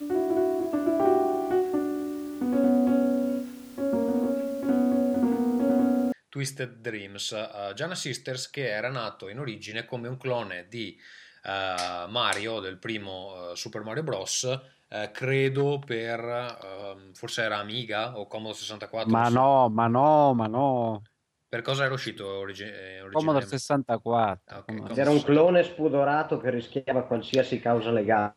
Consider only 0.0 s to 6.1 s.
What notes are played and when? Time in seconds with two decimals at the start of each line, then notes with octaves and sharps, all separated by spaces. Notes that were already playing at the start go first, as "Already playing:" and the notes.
Already playing: D4
0.10 F#4
0.14 E4
0.30 E4
0.36 F#4
0.60 E4
0.73 D4
0.86 E4
1.00 G4
1.05 F#4
1.51 F#4
1.73 D4
2.41 B3
2.52 C#4
2.64 B3
2.87 C#4
3.78 C#4
3.93 A#3
4.08 B3
4.23 C#4
4.63 C#4
4.69 B3
4.92 C#4
5.14 B3
5.23 A#3
5.32 B3
5.60 C#4
5.69 B3
5.79 C#4